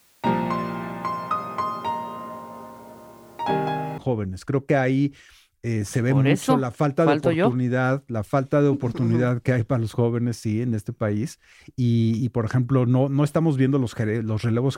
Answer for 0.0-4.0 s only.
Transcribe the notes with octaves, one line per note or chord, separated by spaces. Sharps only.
C2 A#2 F3 A#5
C6
C6
D#6
C6
A#5
A#5
C2 C3 D#3 G#5
G#5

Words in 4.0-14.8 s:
jóvenes. Creo que ahí eh, se ve Por mucho eso, la falta de yo. oportunidad, la falta de oportunidad que hay para los jóvenes, sí, en este país. Y, y, por ejemplo, no, no estamos viendo los, los relevos